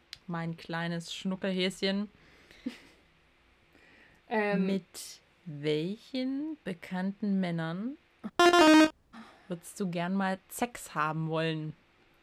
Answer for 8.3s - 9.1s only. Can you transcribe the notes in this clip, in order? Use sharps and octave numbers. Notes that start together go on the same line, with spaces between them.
F4
F4
D#4